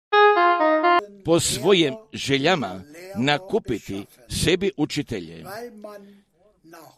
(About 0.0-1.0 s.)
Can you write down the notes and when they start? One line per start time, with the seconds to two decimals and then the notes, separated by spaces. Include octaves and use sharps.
0.13 G#4
0.36 F4
0.60 D#4
0.84 F4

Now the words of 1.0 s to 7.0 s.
po svojim željama nakupiti sebi učitelje,